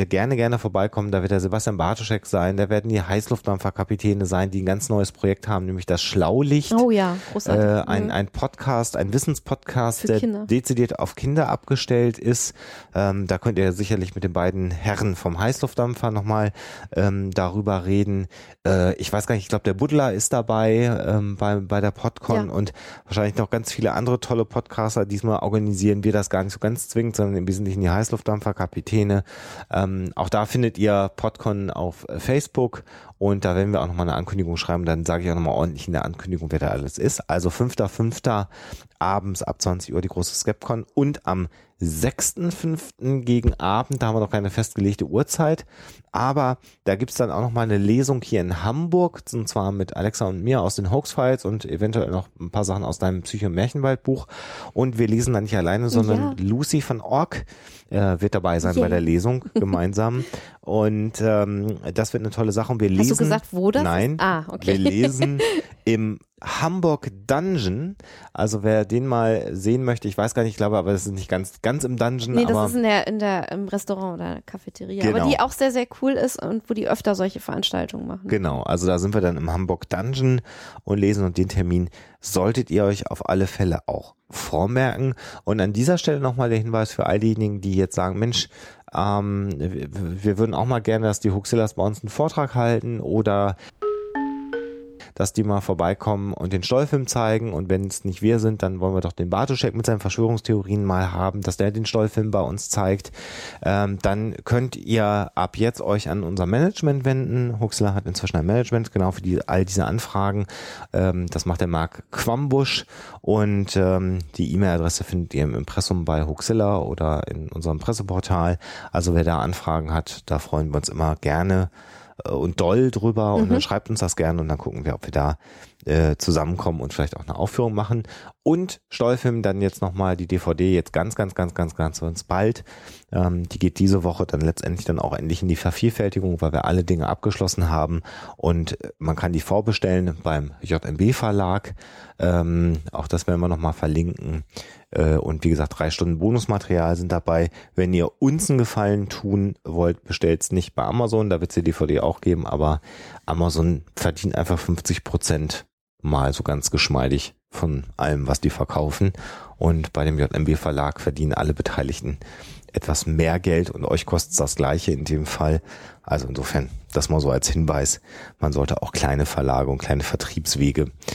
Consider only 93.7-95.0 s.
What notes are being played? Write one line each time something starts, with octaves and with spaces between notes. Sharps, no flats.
G#4
C#4
A#4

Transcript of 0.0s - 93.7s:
gerne, gerne vorbeikommen. Da wird der Sebastian Bartoschek sein. Da werden die Heißluftdampferkapitäne sein, die ein ganz neues Projekt haben, nämlich das Schlaulicht. Oh ja, großartig. Äh, ein, mhm. ein Podcast, ein Wissenspodcast, Für der Kinder. dezidiert auf Kinder abgestellt ist. Ähm, da könnt ihr sicherlich mit den beiden Herren vom Heißluftdampfer nochmal ähm, darüber reden. Äh, ich weiß gar nicht, ich glaube, der Buddler ist dabei ähm, bei, bei der Podcon Ja. und wahrscheinlich noch ganz viele andere tolle Podcaster. Diesmal organisieren wir das gar nicht so ganz zwingend, sondern im Wesentlichen die Heißluftdampfer, Kapitäne. Ähm, auch da findet ihr Podcon auf Facebook und da werden wir auch nochmal eine Ankündigung schreiben. Dann sage ich auch nochmal ordentlich in der Ankündigung, wer da alles ist. Also 5.5. abends ab 20 Uhr die große Skepcon und am 6.5. gegen Abend, da haben wir noch keine festgelegte Uhrzeit, aber da gibt's dann auch noch mal eine Lesung hier in Hamburg, und zwar mit Alexa und mir aus den Hoax Files und eventuell noch ein paar Sachen aus deinem Psycho- und wir lesen dann nicht alleine, sondern Ja. Lucy von Ork äh, wird dabei sein Yay. bei der Lesung gemeinsam. Und ähm, das wird eine tolle Sache. Und wir lesen. Hast du gesagt, wo das Nein. ist? Ah, okay. Wir lesen im Hamburg Dungeon. Also wer den mal sehen möchte, ich weiß gar nicht, ich glaube, aber das ist nicht ganz ganz im Dungeon, Nee, das ist in der, in der, im Restaurant oder der Cafeteria. Genau. Aber die auch sehr, sehr cool ist und wo die öfter solche Veranstaltungen machen. Genau, also da sind wir dann im Hamburg Dungeon und lesen und den Termin solltet ihr euch auf alle Fälle auch vormerken. Und an dieser Stelle nochmal der Hinweis für all diejenigen, die jetzt sagen, Mensch, ähm, wir, würden auch mal gerne, dass die Huxillas bei uns einen Vortrag halten oder